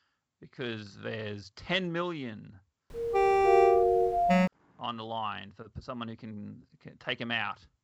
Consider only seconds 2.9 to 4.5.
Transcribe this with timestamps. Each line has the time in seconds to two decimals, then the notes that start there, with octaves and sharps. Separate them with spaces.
2.94 A#4
3.14 G4
3.44 F#4 A#4 F5
4.12 F5
4.29 F#3 G#3